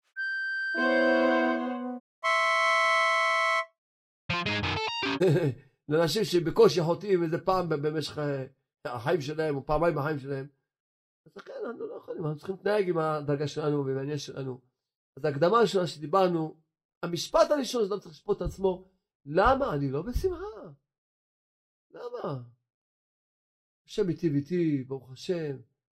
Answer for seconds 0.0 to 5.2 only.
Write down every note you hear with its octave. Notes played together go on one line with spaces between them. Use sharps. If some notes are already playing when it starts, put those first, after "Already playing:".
G6
B3 E4 C5 C#5 F#5
E5 C6 C#6
F3 F4
G#3 D#4
F#2 D#3
A4
A#5
C#4 G4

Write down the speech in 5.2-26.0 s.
לאנשים שבקושי חוטאים איזה פעם במשך החיים שלהם, או פעמיים בחיים שלהם. אז לכן אנחנו לא יכולים, אנחנו צריכים להתנהג עם הדרגה שלנו ועם העניין שלנו. אז ההקדמה הראשונה שדיברנו, המשפט הראשון שאדם צריך לשפוט את עצמו, למה אני לא בשמחה? למה? השם איתי ואיתי, ברוך השם,